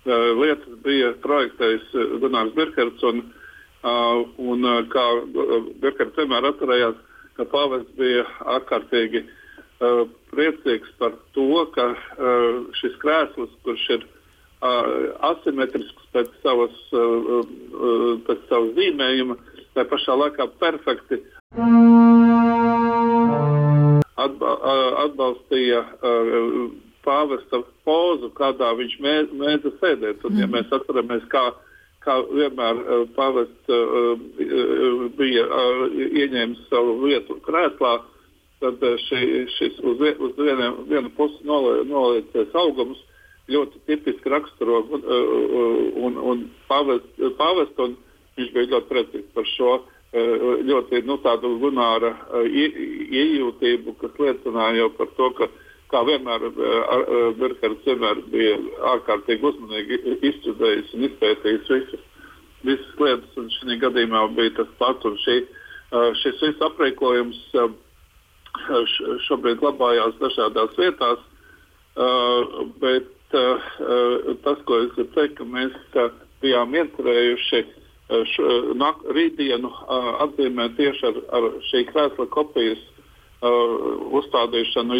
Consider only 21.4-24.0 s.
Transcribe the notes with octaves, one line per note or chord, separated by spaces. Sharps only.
A#3
D3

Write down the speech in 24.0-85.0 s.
atba uh, atbalstīja uh, pāvesta pozu, kādā viņš mē, mēdza sēdēt. Un, ja mēs atceramies, kā, kā vienmēr uh, pāvests uh, bija uh, ieņēmis savu vietu krēslā, uh, tad eh, šī, šis uz, uz vieniem, vienu pusi noliecies augums ļoti tipiski raksturo un, eh, un, un pavestu. Pavest, un viņš bija ļoti priecīgs par šo eh, ļoti nu, tādu lunāra iejūtību, kas liecināja jau par to, ka kā vienmēr Birkers vienmēr bija ārkārtīgi uzmanīgi izstudējis un izpētījis visas, visas lietas, un šī gadījumā bija tas pats. Šī, šis viss aprīkojums šobrīd glabājās dažādās vietās. Uh, bet uh, tas, ko es gribu teikt, ka mēs uh, bijām iecerējuši uh, nak, rītdienu uh, atzīmēt tieši ar, ar šī krēsla kopijas uh, uzstādīšanu